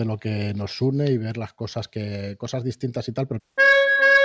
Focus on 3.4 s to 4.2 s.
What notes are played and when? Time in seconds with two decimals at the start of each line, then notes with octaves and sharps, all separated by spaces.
3.58 C#5
4.00 C#5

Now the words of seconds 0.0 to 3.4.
de lo que nos une y ver las cosas que cosas distintas y tal, pero